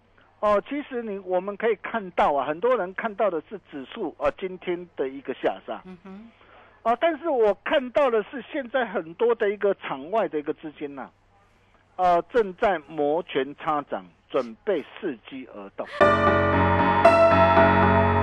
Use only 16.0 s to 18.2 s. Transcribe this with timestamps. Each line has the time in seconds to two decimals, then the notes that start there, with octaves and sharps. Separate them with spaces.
16.01 F#1 D5 D6
16.27 F#1
16.52 F#2
16.79 F#2
17.04 F#1 E5 E6
17.31 F#2
17.57 F#1
17.83 F#1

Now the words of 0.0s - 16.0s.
哦，其实你我们可以看到啊，很多人看到的是指数啊今天的一个下杀，嗯哼，啊，但是我看到的是现在很多的一个场外的一个资金呐、啊，正在摩拳擦掌，准备伺机而动。